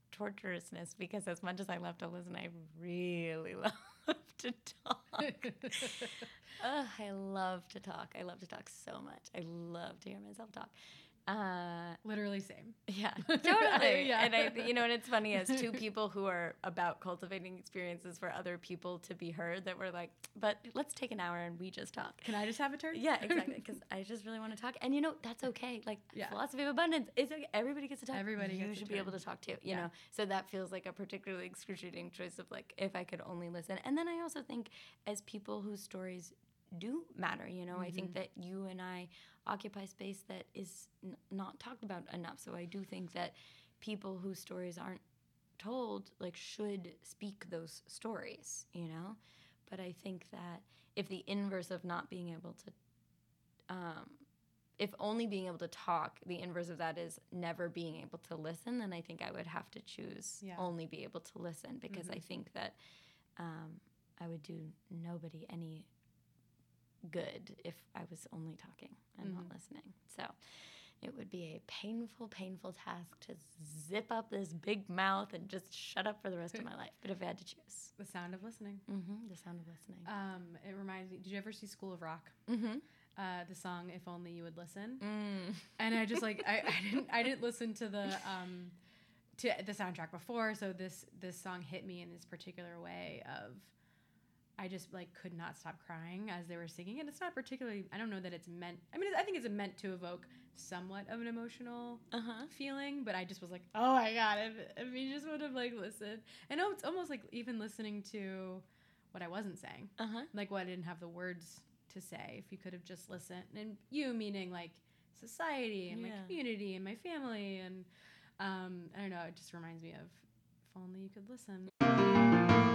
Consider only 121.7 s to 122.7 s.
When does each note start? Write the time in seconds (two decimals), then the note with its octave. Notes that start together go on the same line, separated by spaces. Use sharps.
121.80 C3 A#3
121.98 G3
122.15 A#2
122.32 F3
122.49 A2 A#3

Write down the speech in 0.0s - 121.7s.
torturousness because as much as I love to listen, I really love to talk. Ugh, I love to talk. I love to talk so much. I love to hear myself talk. Uh, Literally same. yeah, totally. Yeah. And I, you know, and it's funny as two people who are about cultivating experiences for other people to be heard that we're like, but let's take an hour and we just talk. Can I just have a turn? Yeah, exactly. Because I just really want to talk, and you know that's okay. Like Yeah. philosophy of abundance, it's okay. Everybody gets to talk. Everybody you should be able to talk too. You Yeah. know, so that feels like a particularly excruciating choice of like if I could only listen. And then I also think as people whose stories do matter, you know, I think Mm-hmm. that you and I occupy space that is n- not talked about enough. So I do think that people whose stories aren't told like should speak those stories you know but i think that if the inverse of not being able to um, if only being able to talk, the inverse of that is never being able to listen, then I think I would have to choose Yeah. only be able to listen because I think that um, I would do nobody any good if I was only talking and not listening. So it would be a painful, painful task to zip up this big mouth and just shut up for the rest of my life. But if I had to choose, The sound of listening. hmm the sound of listening. Um, it reminds me. Did you ever see School of Rock? Mm-hmm. Uh, the song "If Only You Would Listen," Mm. and I just like I, I didn't I didn't listen to the um, to the soundtrack before, so this this song hit me in this particular way of I just like could not stop crying as they were singing, and it's not particularly I don't know that it's meant. I mean, I think it's meant to evoke somewhat of an emotional Uh-huh. feeling, but I just was like, oh my god, if, if you just would have like listened, and it's almost like even listening to what I wasn't saying Uh-huh. like what I didn't have the words to say. If you could have just listened, and you meaning like society and my community and my family, and um, I don't know. It just reminds me of if only you could listen.